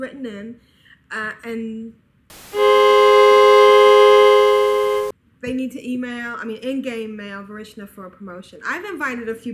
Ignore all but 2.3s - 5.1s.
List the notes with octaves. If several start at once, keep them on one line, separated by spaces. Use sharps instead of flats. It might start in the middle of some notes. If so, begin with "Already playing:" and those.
G#4 C5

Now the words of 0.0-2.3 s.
written in, uh, and